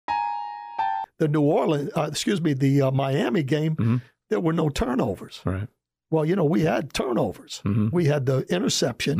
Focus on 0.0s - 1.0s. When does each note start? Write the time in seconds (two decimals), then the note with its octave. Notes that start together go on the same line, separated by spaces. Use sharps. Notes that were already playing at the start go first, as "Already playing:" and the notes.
0.08 G#5 A#5
0.79 G5 A5